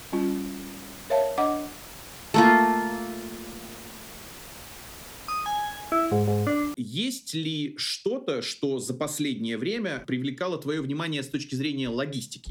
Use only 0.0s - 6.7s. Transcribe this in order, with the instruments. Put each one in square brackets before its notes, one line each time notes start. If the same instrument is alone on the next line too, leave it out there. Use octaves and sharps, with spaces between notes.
[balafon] G3 C#4 F4
A#4 C#5 E5 F5 A5
D4 D#5 F#5 D6
[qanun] A3 A#3 F4
[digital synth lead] D#6
G#5
E4
G#2
G#2
D4